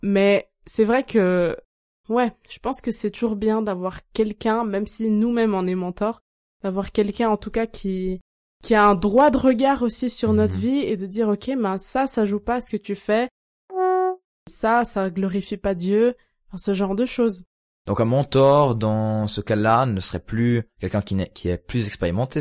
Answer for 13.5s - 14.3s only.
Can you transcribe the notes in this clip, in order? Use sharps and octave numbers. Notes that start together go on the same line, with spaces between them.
F#4